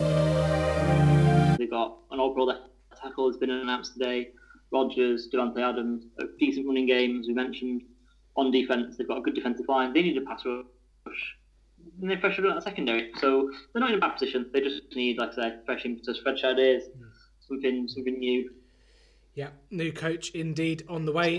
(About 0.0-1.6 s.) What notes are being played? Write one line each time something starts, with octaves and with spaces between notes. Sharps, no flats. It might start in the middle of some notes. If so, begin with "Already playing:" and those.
Already playing: D#2 D#3 C5 D5 D#5
G5
D#2 D3 F3 G5
F5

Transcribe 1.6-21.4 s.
They've got an all-pro tackle has been announced today. Rodgers, Davante Adams, a decent running game as We mentioned on defense, they've got a good defensive line. They need a pass rush. And they're fresh out secondary, so they're not in a bad position. They just need, like I say, fresh impetus, fresh ideas, something something new. Yeah, new coach indeed on the way.